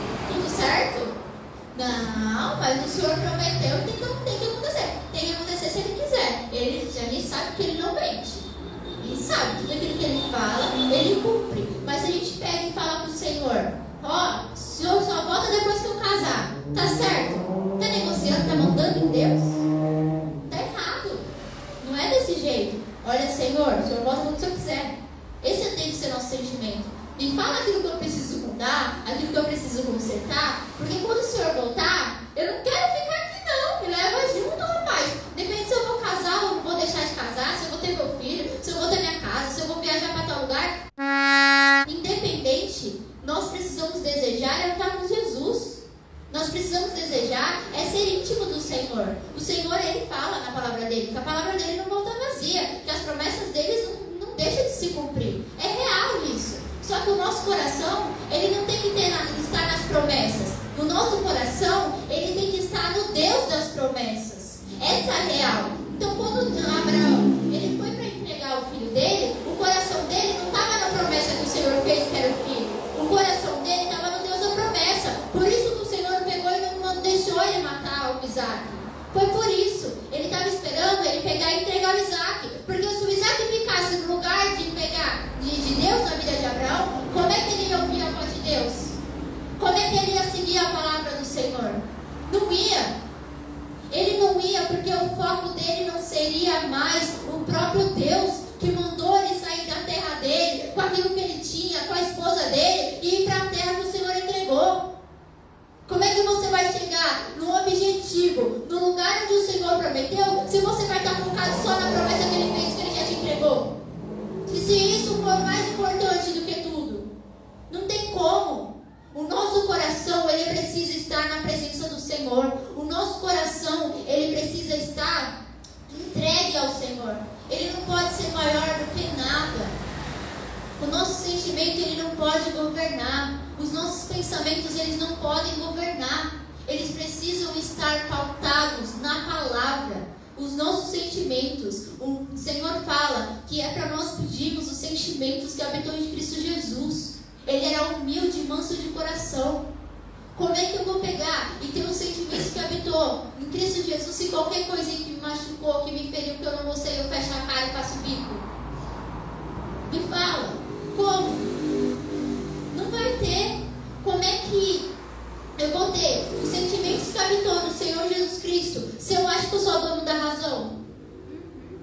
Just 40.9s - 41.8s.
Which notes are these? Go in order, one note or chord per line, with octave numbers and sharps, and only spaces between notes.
C#4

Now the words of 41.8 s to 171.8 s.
Independente, nós precisamos desejar é estar com Jesus. Nós precisamos desejar é ser íntimo do Senhor. O Senhor, Ele fala na palavra dele, que a palavra dele não volta vazia, que as promessas deles não, não deixam de se cumprir. É real isso. Só que o nosso coração, ele não tem que ter, estar nas promessas. O nosso coração, ele tem que estar no Deus das promessas. Essa é a real. Então, quando Abraão ele foi para entregar o filho dele, o coração dele não estava na promessa que o Senhor fez que era o filho. O coração dele estava no Deus da promessa. Por isso que o Senhor pegou e não, não deixou ele matar o Isaac. Foi por isso. Ele estava entregar o Isaac. Porque se o Isaac ficasse no lugar de pegar de, de Deus na vida de Abraão, como é que ele ia ouvir a voz de Deus? Como é que ele ia seguir a palavra do Senhor? Não ia. Ele não ia porque o foco dele não seria mais o próprio Deus que mandou ele sair da terra dele, com aquilo que ele tinha, com a esposa dele, e ir para a terra que o Senhor entregou. Como é que você vai chegar no objetivo, no lugar onde o Senhor prometeu, se você vai estar focado só na promessa que ele fez, que ele já te entregou? E se isso for mais importante do que tudo? Não tem como. O nosso coração, ele precisa estar na presença do Senhor. O nosso coração, ele precisa estar entregue ao Senhor. Ele não pode ser maior do que nada. O nosso sentimento, ele não pode governar. Os nossos pensamentos, eles não podem governar. Eles precisam estar pautados na palavra. Os nossos sentimentos, o Senhor fala que é para nós pedirmos os sentimentos que habitou em Cristo Jesus. Ele era humilde e manso de coração. Como é que eu vou pegar e ter os sentimentos que habitou em Cristo Jesus se qualquer coisinha que me machucou, que me feriu, que eu não gostei, eu fecho a cara e faço bico? Dono da razão?